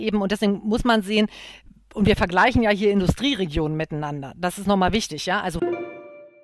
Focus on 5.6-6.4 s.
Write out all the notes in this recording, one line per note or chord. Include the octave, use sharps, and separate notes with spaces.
F4
B4
D5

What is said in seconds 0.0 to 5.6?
eben, und deswegen muss man sehen, und wir vergleichen ja hier Industrieregionen miteinander. Das ist nochmal wichtig, ja. Also